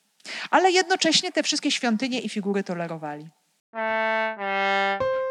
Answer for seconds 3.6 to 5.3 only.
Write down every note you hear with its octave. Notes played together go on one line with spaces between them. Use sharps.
A3
G3
C5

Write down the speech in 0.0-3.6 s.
Ale jednocześnie te wszystkie świątynie i figury tolerowali.